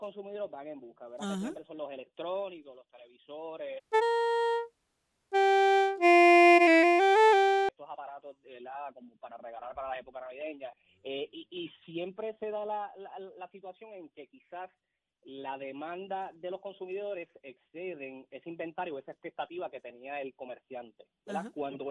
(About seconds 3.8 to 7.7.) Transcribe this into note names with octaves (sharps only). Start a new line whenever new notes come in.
A4
A#4
G4
F4
F4
E4
F4
G4
A4
G4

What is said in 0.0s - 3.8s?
consumidores van en busca, ¿verdad? Que siempre son los electrónicos, los televisores,